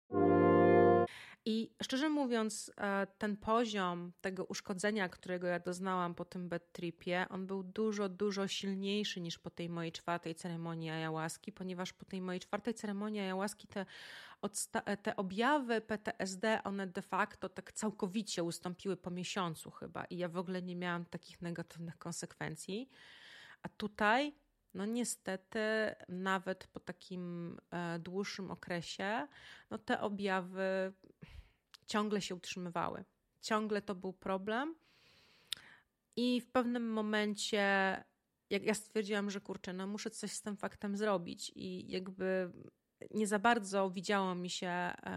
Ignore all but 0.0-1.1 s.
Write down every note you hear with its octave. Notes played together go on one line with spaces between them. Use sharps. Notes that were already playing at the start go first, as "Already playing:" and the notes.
G2 F3 A#3 F4